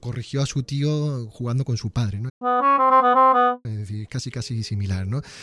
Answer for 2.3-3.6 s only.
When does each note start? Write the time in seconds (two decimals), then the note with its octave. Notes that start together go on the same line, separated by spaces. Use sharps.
2.43 B3
2.61 C#4
2.78 C4
2.91 C4
3.02 B3
3.15 C4
3.33 B3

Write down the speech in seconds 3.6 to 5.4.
Es decir, casi, casi similar, ¿no?